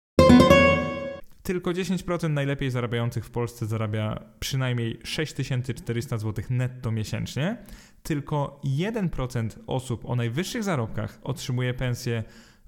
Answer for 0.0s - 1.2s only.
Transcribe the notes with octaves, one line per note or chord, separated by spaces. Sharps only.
C5
B3
C5
C#5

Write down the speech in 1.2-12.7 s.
Tylko 10% najlepiej zarabiających w Polsce zarabia przynajmniej 6400 zł netto miesięcznie. Tylko 1% osób o najwyższych zarobkach otrzymuje pensję